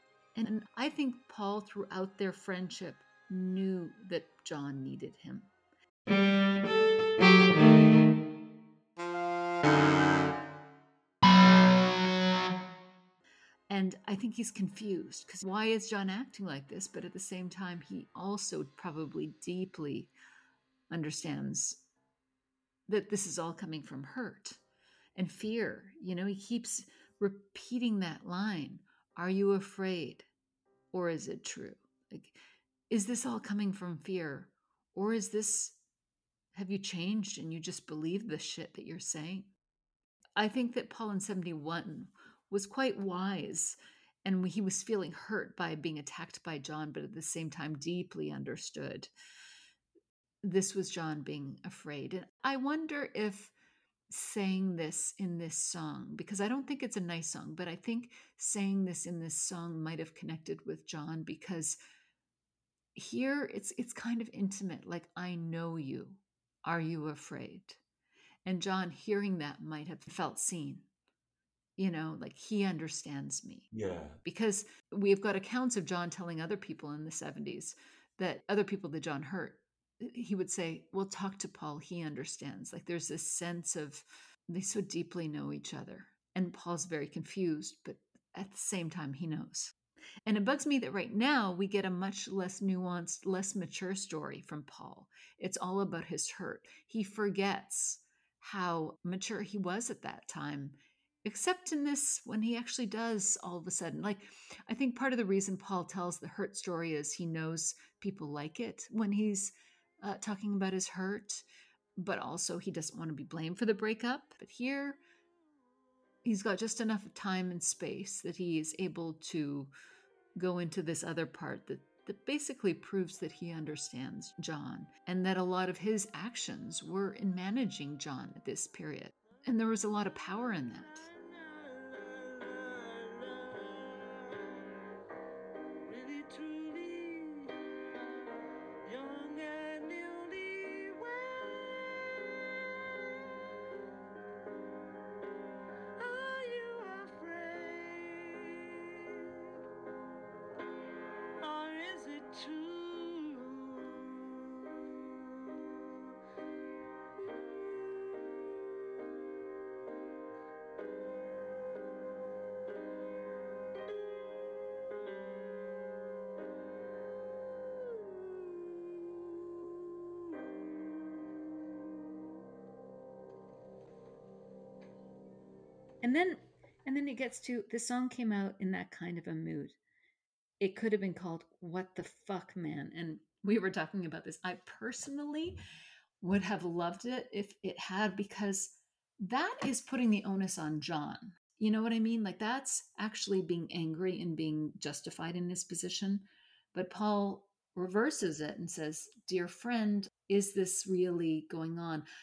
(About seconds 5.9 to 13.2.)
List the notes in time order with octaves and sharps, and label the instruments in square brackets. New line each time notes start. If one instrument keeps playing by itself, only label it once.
[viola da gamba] G3
A4
F#3 G4
D#3 A3
[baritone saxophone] F3
[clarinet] F5
[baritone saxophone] F#2 [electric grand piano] D3 G#5 C#7 [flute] D#4
[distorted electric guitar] F#3 B5